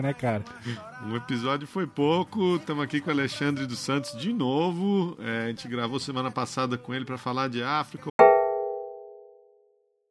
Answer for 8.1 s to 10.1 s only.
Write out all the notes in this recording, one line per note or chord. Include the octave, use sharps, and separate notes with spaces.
G#4 A#4 B4 E5 G5 A5